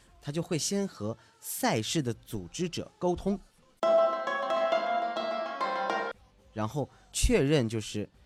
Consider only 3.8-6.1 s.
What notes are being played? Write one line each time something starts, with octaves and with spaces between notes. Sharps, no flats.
C4 E5
C4
C4
C4 C#5
C4
E5
C4
E3 F5
A#3
A#3
A#3 E5
A#3
C#4
G3 C5
G3
G3 A#4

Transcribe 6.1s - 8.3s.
然后确认就是